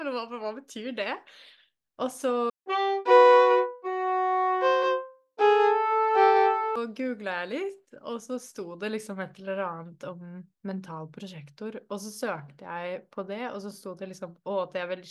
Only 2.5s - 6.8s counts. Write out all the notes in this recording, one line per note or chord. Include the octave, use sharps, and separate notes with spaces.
G4
F#4 B4
F#4
C5
G#4 A4
G4